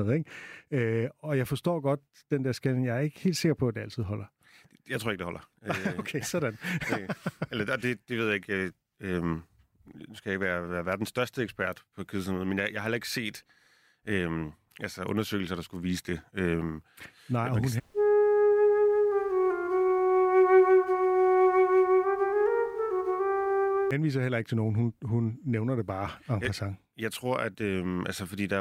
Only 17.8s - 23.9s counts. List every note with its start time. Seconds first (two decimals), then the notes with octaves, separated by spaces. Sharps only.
17.95 G#4
19.11 G4
19.30 F#4
19.50 F4
19.69 F#4
20.86 F#4
22.03 G4
22.18 G4
22.32 G#4
22.46 A#4
22.76 A4
22.90 F#4
23.04 F#4
23.19 G4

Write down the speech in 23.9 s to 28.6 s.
henviser heller ikke til nogen. Hun, hun nævner det bare om jeg, jeg tror, at øhm, altså, fordi der er